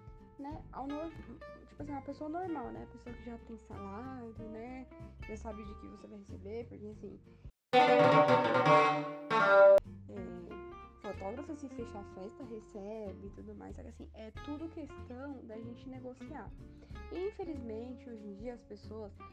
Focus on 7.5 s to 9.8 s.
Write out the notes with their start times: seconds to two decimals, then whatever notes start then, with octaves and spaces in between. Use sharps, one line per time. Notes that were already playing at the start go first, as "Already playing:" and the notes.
7.73 B3
7.80 D4
7.88 B3
7.99 D3
8.04 B2
8.12 D3
8.28 B2
8.44 A2
8.54 B2
8.66 D3
9.30 A3
9.40 G3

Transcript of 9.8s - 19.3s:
é... fotógrafo se fechar a festa recebe e tudo mais. Só que assim, é tudo questão da gente negociar. E infelizmente, hoje em dia as pessoas,